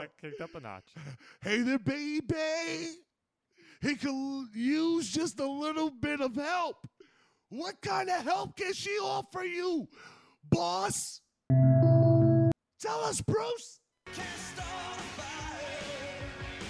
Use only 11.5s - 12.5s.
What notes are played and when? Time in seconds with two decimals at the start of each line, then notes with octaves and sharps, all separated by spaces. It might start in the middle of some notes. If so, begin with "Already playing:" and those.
Already playing: C3 E5
11.63 A2
11.83 E4
12.02 E4
12.22 A2